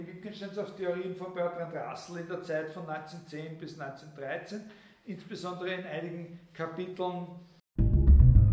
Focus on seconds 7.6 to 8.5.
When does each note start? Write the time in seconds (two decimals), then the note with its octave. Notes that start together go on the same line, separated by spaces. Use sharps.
7.79 A1
7.93 C#2
8.07 D2
8.19 B2
8.35 G#2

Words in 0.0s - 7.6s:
Wittgensteins auf Theorien von Bertrand Russell in der Zeit von 1910 bis 1913, insbesondere in einigen Kapiteln